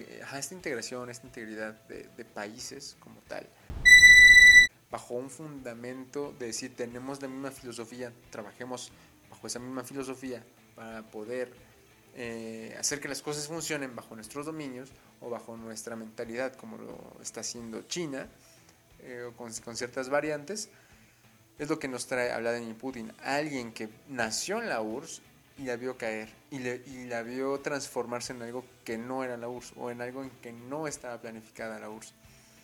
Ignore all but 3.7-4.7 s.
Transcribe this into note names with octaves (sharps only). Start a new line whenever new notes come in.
B6